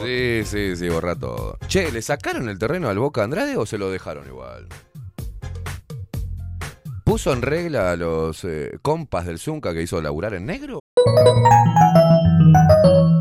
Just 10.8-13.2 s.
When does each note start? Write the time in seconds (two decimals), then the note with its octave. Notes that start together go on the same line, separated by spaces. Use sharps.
10.97 B4
11.06 A#2 C#5
11.17 D#5
11.21 A#2
11.26 B4
11.36 A#2
11.45 A#5
11.51 A#2 G#5
11.66 E3
11.76 G#5
11.81 E3 F#5
11.95 E3 E5
12.10 E3
12.25 F#2
12.40 D#3
12.55 F#2 F#5
12.69 F#2 D#5
12.84 E3 C#5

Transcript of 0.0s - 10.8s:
Sí, sí, sí, borra todo. Che, ¿le sacaron el terreno al Boca Andrade o se lo dejaron igual? ¿Puso en regla a los eh, compas del Zunca que hizo laburar en negro?